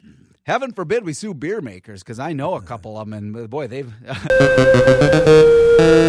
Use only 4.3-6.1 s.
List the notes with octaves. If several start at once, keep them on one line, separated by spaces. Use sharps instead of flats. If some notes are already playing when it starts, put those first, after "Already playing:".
Already playing: C5
C#3
C3
B2
C3
D3
D#3
D#3 A#4
E3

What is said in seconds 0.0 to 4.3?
heaven forbid we sue beer makers because I know a couple of them, and boy, they've.